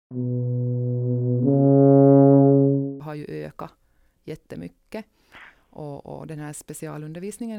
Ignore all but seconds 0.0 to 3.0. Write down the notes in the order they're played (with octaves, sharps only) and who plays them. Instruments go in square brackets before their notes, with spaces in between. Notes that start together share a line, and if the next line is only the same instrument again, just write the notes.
[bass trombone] B2
C#3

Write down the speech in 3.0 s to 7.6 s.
har ju ökat jättemycket. Och, och den här specialundervisningen